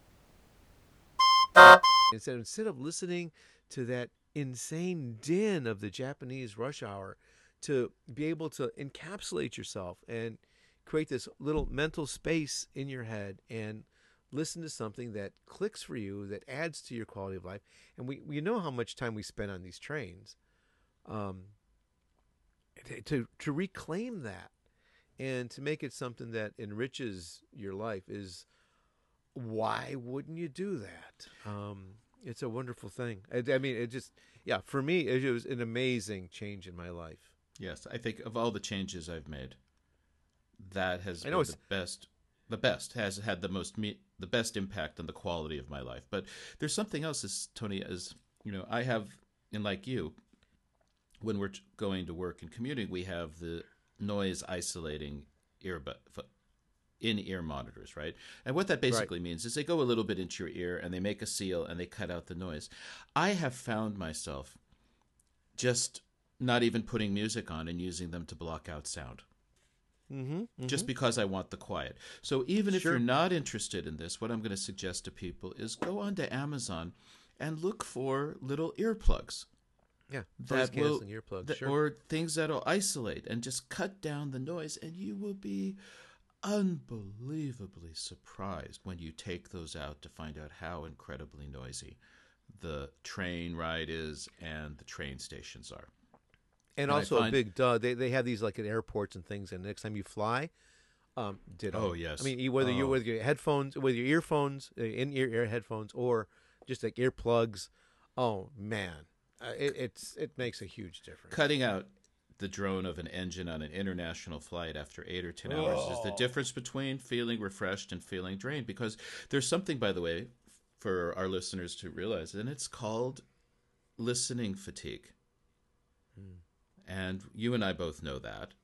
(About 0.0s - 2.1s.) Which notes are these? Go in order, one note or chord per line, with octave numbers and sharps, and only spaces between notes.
C6
F#3 C5 D#5 F5
C6